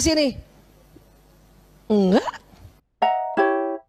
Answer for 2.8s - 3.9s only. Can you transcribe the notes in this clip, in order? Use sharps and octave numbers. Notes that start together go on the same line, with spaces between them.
D#5 E5 F#5 A#5
E4 G4 C#5